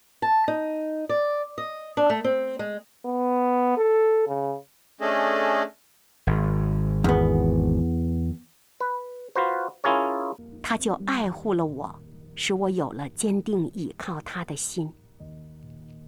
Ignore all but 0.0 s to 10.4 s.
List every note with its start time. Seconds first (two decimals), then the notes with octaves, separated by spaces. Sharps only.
0.22 A5
0.48 D#4
1.09 D5
1.58 D#5
1.97 D4
2.10 A3
2.24 C4
2.59 G#3
3.05 B3
3.77 A4
4.27 C#3
5.01 A3 C#4 D4 G#4 A4 D#5
6.27 G#1
7.04 E2 B3
8.80 B4
9.35 F4 F#4 B4 C5
9.84 C#4 E4 F4 G#4 A#4 C#5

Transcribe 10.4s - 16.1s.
他就爱护了我。使我有了坚定倚靠他的心。